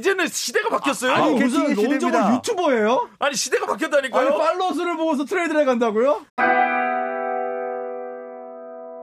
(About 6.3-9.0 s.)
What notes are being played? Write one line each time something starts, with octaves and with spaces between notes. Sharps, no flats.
B3 E4 G4 F#5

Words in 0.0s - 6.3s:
이제는 시대가 바뀌었어요. 아니 아니, 무슨 마케팅 시대입니다. 유튜버예요? 시대가 아니 바뀌었다니까요. 팔로우 수를 보고서 트레이드를 해간다고요?